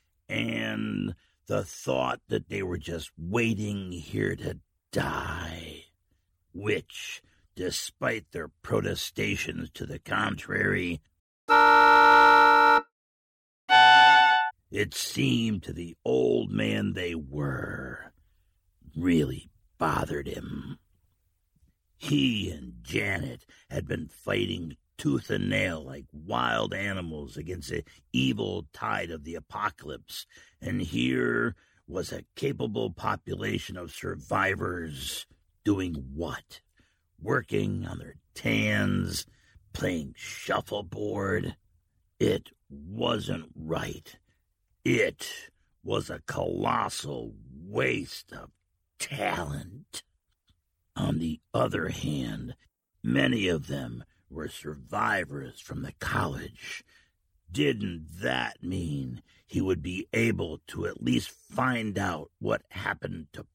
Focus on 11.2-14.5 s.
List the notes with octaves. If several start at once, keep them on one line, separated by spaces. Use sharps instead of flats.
D4 A#4 E6
F#5 A5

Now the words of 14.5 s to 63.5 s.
it seemed to the old man they were, really bothered him. He and Janet had been fighting tooth and nail like wild animals against the evil tide of the apocalypse, and here was a capable population of survivors doing what? Working on their tans, playing shuffleboard. It wasn't right. It was a colossal waste of talent. On the other hand, many of them were survivors from the college. Didn't that mean he would be able to at least find out what happened to